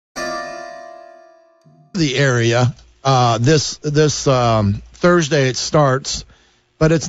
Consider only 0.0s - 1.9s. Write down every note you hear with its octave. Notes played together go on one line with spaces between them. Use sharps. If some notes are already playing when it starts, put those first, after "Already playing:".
E4 F4 D5 D#5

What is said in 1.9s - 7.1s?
the area. Uh, this this um, Thursday it starts, but it's